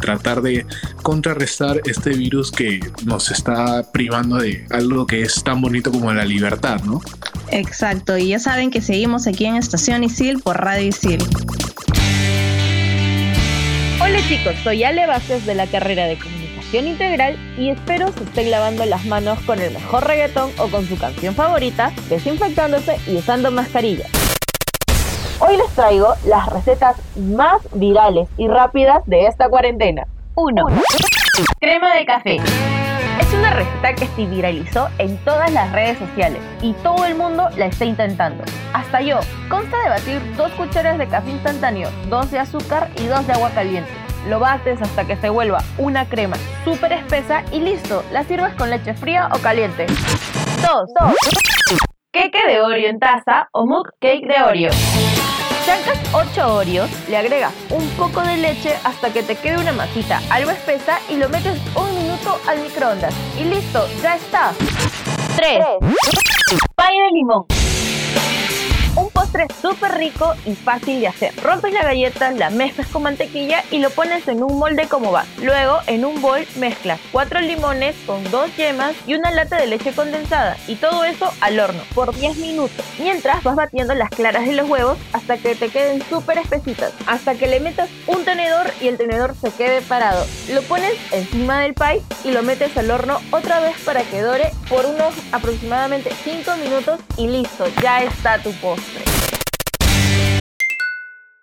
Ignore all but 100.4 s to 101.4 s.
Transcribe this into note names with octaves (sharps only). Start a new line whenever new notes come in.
C7
E7
F#6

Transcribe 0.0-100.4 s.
tratar de contrarrestar este virus que nos está privando de algo que es tan bonito como la libertad, ¿no? Exacto, y ya saben que seguimos aquí en Estación Isil por Radio Isil. Hola chicos, soy Ale Vázquez de la carrera de Comunicación Integral y espero se estén lavando las manos con el mejor reggaetón o con su canción favorita, desinfectándose y usando mascarilla. Hoy les traigo las recetas más virales y rápidas de esta cuarentena. 1. Crema de café. Es una receta que se viralizó en todas las redes sociales y todo el mundo la está intentando. Hasta yo. Consta de batir dos cucharas de café instantáneo, dos de azúcar y dos de agua caliente. Lo bates hasta que se vuelva una crema súper espesa y listo. La sirves con leche fría o caliente. 2. Queque de Oreo en taza o mug cake de Oreo. Sacas 8 Oreos, le agregas un poco de leche hasta que te quede una masita algo espesa y lo metes un minuto al microondas. Y listo, ya está. 3. Pay de limón. Postre súper rico y fácil de hacer. Rompes la galleta, la mezclas con mantequilla y lo pones en un molde como va. Luego, en un bol mezclas 4 limones con 2 yemas y una lata de leche condensada. Y todo eso al horno por 10 minutos. Mientras vas batiendo las claras de los huevos hasta que te queden súper espesitas. Hasta que le metas un tenedor y el tenedor se quede parado. Lo pones encima del pie y lo metes al horno otra vez para que dore por unos aproximadamente 5 minutos y listo, ya está tu postre.